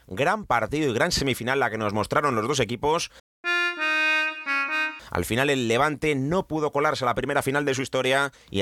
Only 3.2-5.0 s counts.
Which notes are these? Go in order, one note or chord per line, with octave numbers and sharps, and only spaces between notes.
F4
D#4
C#4
D#4